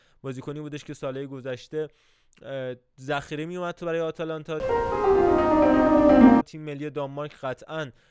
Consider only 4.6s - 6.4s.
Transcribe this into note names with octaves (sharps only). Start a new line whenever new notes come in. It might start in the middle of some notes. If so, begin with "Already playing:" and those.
Already playing: C5
A#4
G#4
G4
F4
D#4
D#4
D4
C4
D#4
D4
D4
C4
A#3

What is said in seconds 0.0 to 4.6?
بازیکنی بودش که سالهای گذشته ذخیره میومد تو برای آتالانتا.